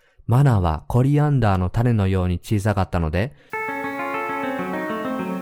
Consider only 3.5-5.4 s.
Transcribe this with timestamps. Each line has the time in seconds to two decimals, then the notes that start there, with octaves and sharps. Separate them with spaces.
3.53 A4
3.68 C#4
3.84 C#4
3.99 F4
4.14 A4
4.29 C#4
4.43 C4
4.59 F#3
4.73 D#4
4.90 A3
5.05 C4
5.19 F#3